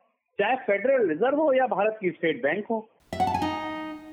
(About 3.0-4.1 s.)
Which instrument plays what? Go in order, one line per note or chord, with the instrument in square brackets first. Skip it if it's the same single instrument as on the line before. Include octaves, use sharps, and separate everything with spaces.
[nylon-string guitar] E5
F#5
A5
G#5
D#4